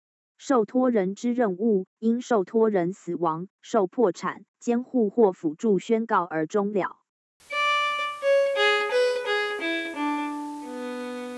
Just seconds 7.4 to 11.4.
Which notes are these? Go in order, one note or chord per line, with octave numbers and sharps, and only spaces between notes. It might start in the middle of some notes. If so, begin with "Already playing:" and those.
D5
C#5
G#4
B4
G#4
E4
D4
B3